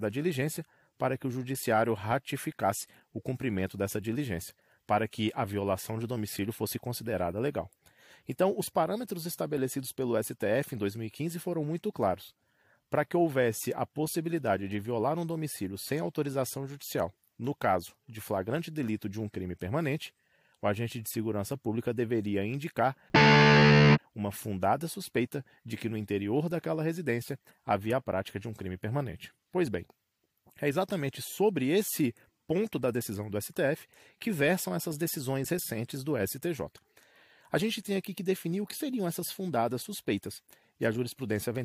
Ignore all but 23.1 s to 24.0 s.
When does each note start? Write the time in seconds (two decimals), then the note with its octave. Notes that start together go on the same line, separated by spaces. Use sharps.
23.16 D2 A4